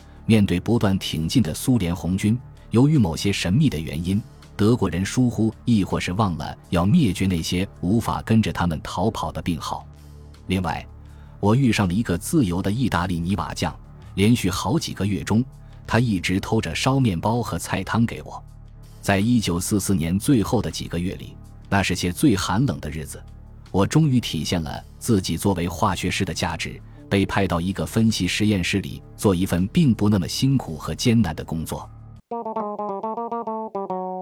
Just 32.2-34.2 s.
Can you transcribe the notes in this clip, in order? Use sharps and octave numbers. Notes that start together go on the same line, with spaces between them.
A#3
A3
A3
G#3
G#3
G3
A3
A#3
A#3
A3
G3
F#3